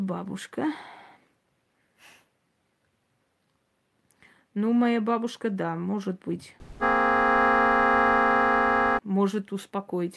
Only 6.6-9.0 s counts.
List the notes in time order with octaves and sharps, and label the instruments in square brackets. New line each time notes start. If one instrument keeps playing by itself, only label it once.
[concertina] A#3 C4 G#4